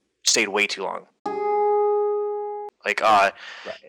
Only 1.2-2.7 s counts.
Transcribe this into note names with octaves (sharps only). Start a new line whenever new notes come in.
G#4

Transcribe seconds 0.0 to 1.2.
stayed way too long.